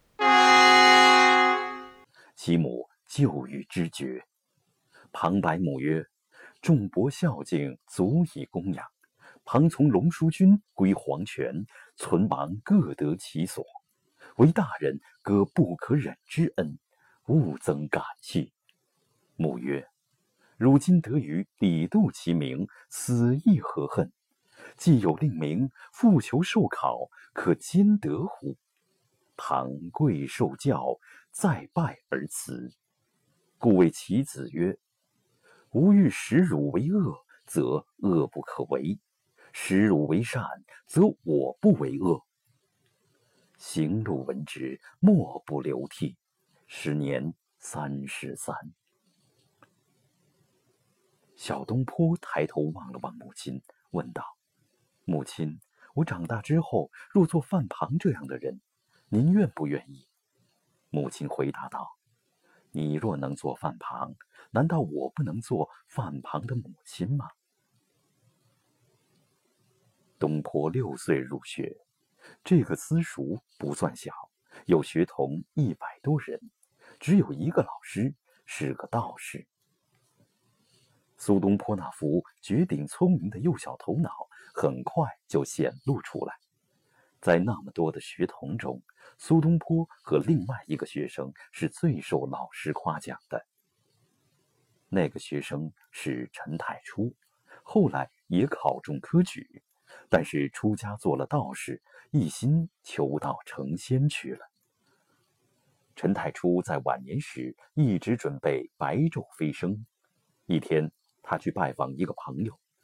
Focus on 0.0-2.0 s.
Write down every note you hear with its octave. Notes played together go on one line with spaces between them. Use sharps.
C4 F#4 G#4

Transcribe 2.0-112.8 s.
其母就与之绝。庞白母曰：“众伯孝敬，足以供养。庞从龙叔君归黄泉，存亡各得其所，为大人割不可忍之恩，勿增感戚。”母曰：“汝今得于李杜其名，死亦何恨？”既有令名，复求受考，可兼得乎？庞贵受教，再拜而辞。故谓其子曰：“吾欲使汝为恶，则恶不可为；使汝为善，则我不为恶。”行路闻之，莫不流涕。时年三十三。小东坡抬头望了望母亲，问道。母亲，我长大之后若做范庞这样的人，您愿不愿意？母亲回答道：“你若能做饭旁，难道我不能做饭旁的母亲吗？”东坡六岁入学，这个私塾不算小，有学童一百多人，只有一个老师是个道士。苏东坡那副绝顶聪明的幼小头脑，很快就显露出来。在那么多的学童中，苏东坡和另外一个学生是最受老师夸奖的。那个学生是陈太初，后来也考中科举，但是出家做了道士，一心求道成仙去了。陈太初在晚年时一直准备白昼飞升，一天。他去拜访一个朋友，